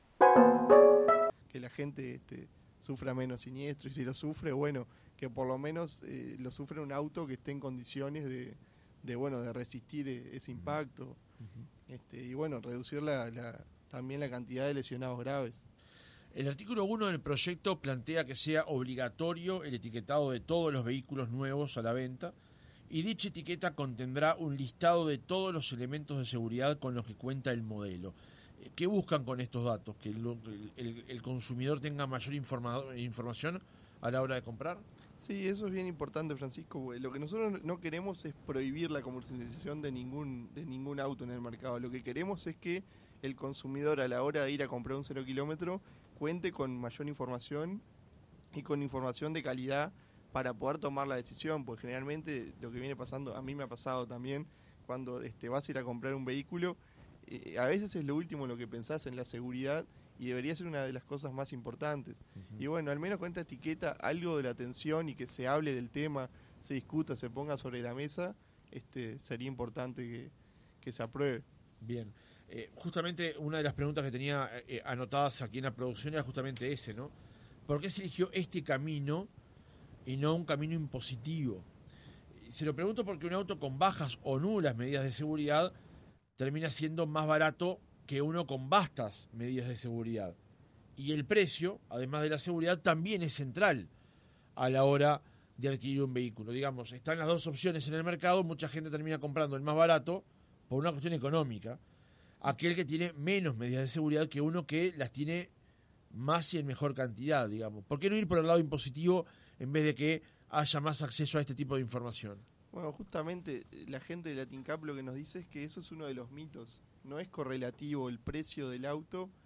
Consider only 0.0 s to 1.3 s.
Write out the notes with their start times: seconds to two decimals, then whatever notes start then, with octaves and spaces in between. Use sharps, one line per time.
0.21 F#4 B4 C5 F#5 G#5
0.36 A#3 B3 C5 A5
0.70 G#4 C#5 D5
1.08 E5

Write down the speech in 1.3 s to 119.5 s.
que la gente este, sufra menos siniestro y si lo sufre, bueno, que por lo menos eh, lo sufre un auto que esté en condiciones de, de bueno, de resistir e, ese impacto este, y bueno, reducir la, también la cantidad de lesionados graves. El artículo 1 del proyecto plantea que sea obligatorio el etiquetado de todos los vehículos nuevos a la venta y dicha etiqueta contendrá un listado de todos los elementos de seguridad con los que cuenta el modelo. ¿Qué buscan con estos datos? ¿Que el, consumidor tenga mayor información a la hora de comprar? Sí, eso es bien importante, Francisco. Lo que nosotros no queremos es prohibir la comercialización de ningún, de ningún auto en el mercado. Lo que queremos es que el consumidor a la hora de ir a comprar un cero kilómetro cuente con mayor información y con información de calidad para poder tomar la decisión, porque generalmente lo que viene pasando, a mí me ha pasado también, cuando este, vas a ir a comprar un vehículo, eh, a veces es lo último en lo que pensás en la seguridad y debería ser una de las cosas más importantes. Y bueno, al menos con esta etiqueta, algo de la atención y que se hable del tema, se discuta, se ponga sobre la mesa, este sería importante que, se apruebe. Bien, eh, justamente una de las preguntas que tenía eh, anotadas aquí en la producción era justamente ese, ¿no? ¿Por qué se eligió este camino y no un camino impositivo? Se lo pregunto porque un auto con bajas o nulas medidas de seguridad termina siendo más barato que uno con vastas medidas de seguridad. Y el precio, además de la seguridad, también es central a la hora de adquirir un vehículo. Digamos, están las dos opciones en el mercado, mucha gente termina comprando el más barato por una cuestión económica, aquel que tiene menos medidas de seguridad que uno que las tiene más y en mejor cantidad, digamos. ¿Por qué no ir por el lado impositivo en vez de que haya más acceso a este tipo de información? Bueno, justamente eh, la gente de Latin Cup lo que nos dice es que eso es uno de los mitos. No es correlativo el precio del auto